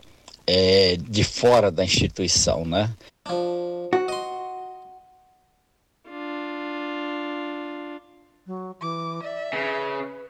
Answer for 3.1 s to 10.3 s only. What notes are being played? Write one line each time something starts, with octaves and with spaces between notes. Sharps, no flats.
F3 D4
F#4
D#5 C6
D4 F4
F#3
E3 D6
D5 E5
C#3 B4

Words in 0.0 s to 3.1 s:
é, de fora da instituição, né?